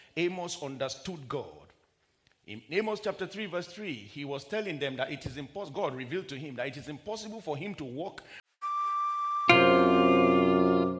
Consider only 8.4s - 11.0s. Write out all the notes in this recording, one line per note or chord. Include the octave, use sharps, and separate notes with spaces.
D6
F#2 C3 F4